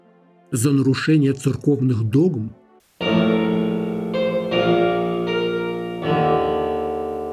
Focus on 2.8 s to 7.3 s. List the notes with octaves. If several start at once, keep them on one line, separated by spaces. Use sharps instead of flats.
A#1 A2 A#4
C5
A#1 A#2 A#4
A#4
D#2 D3